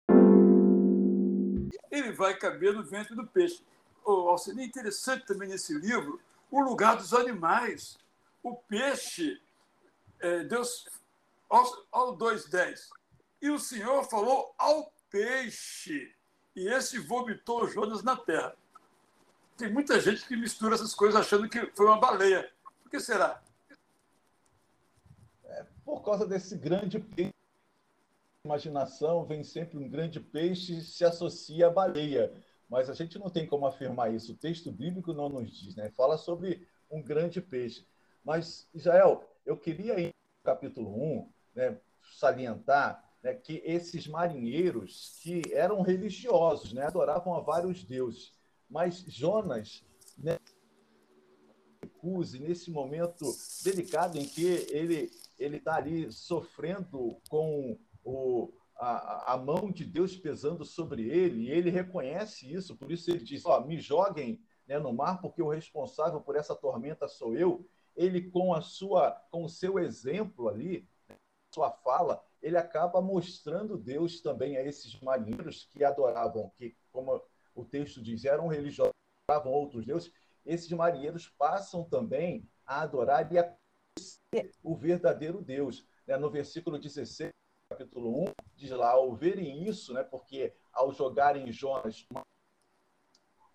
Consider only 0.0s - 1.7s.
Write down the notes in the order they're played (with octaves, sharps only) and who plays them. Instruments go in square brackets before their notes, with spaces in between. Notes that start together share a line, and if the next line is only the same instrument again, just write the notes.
[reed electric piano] G3 A3 B3 C4 F4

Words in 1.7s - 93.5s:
ele vai caber no ventre do peixe. Oh, Alcine, é interessante também nesse livro o lugar dos animais. O peixe, é, Deus, ao 2,10. E o Senhor falou ao peixe, e esse vomitou Jonas na terra. Tem muita gente que mistura essas coisas achando que foi uma baleia. Por que será? É por causa desse grande peixe imaginação vem sempre um grande peixe se associa à baleia, mas a gente não tem como afirmar isso. O texto bíblico não nos diz, né? Fala sobre um grande peixe. Mas, Israel, eu queria, em capítulo 1, né, salientar né, que esses marinheiros que eram religiosos, né, adoravam a vários deuses, mas Jonas, né, nesse momento delicado em que ele ele está ali sofrendo com o, a, a, mão de Deus pesando sobre ele, e ele reconhece isso, por isso ele diz: oh, me joguem né, no mar, porque o responsável por essa tormenta sou eu. Ele, com a sua, com o seu exemplo ali, sua fala, ele acaba mostrando Deus também a esses marinheiros que adoravam, que, como o texto diz, eram religiosos, adoravam outros deuses. Esses marinheiros passam também a adorar e a o verdadeiro Deus. Né? No versículo 16, capítulo 1, diz lá, ao verem isso, né, porque ao jogarem Jonas,